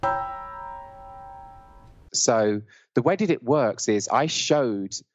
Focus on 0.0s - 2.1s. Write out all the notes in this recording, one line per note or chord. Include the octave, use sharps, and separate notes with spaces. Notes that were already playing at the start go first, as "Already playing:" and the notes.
C#5 G5 A#5 B5 E6 G6